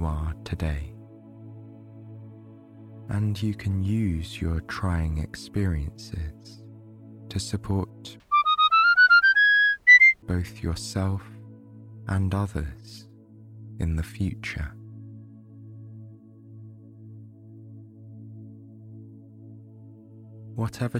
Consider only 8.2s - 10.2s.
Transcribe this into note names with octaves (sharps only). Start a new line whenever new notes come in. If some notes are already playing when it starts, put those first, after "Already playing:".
D6
D#6
D#6
E6
F6
F#6
F6
G6
G#6
B6
C7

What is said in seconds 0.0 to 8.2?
are today. And you can use your trying experiences to support